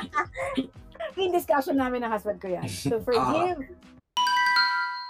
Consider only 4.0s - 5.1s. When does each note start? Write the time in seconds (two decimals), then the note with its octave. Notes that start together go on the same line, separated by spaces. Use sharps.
4.17 B5
4.27 G6
4.37 B6
4.46 G6
4.56 F6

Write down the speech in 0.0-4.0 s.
yung discussion namin ng husband ko yan. To forgive,